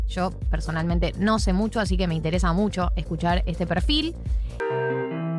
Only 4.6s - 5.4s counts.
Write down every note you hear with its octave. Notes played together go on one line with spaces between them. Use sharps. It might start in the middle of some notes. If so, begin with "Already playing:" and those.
Already playing: G4 A#4
C3
C4
E3